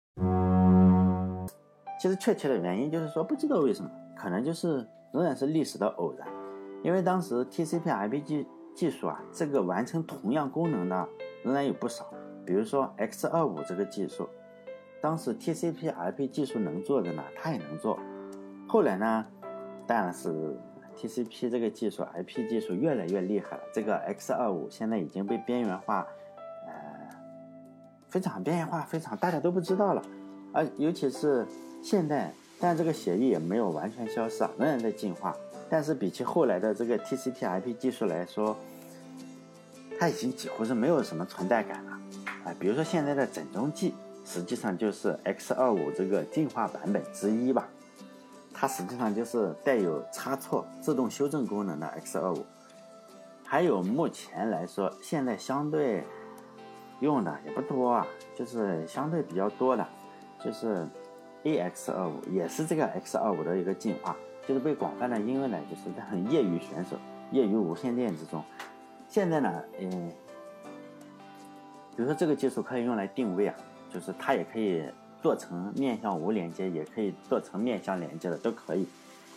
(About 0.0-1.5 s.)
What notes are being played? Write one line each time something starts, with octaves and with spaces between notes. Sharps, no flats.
F#2 F#3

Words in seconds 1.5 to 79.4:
其实确切的原因就是说，不知道为什么，可能就是仍然是历史的偶然。因为当时 TCP/IP 技技术啊，这个完成同样功能的 仍然有不少，比如说 X 二五这个技术，当时 TCP/IP 技术能做的呢，它也能做。后来呢，但是 TCP 这个技术、IP 技术越来越厉害了，这个 X 二五现在已经被边缘化，呃，非常边缘化，非常大家都不知道了。而尤其是现在，但这个协议也没有完全消失啊，仍然在进化。但是比起后来的这个 TCP/IP 技术来说，它已经几乎是没有什么存在感了。啊，比如说现在的整中计，实际上就是 X 二五这个进化版本之一吧。它实际上就是带有差错自动修正功能的 X 二五。还有目前来说，现在相对用的也不多啊，就是相对比较多的，就是 AX 二五，也是这个 X 二五的一个进化，就是被广泛的应用呢，就是在业余选手、业余无线电之中。现在呢，嗯。比如说这个技术可以用来定位啊，就是它也可以做成面向无连接，也可以做成面向连接的，都可以。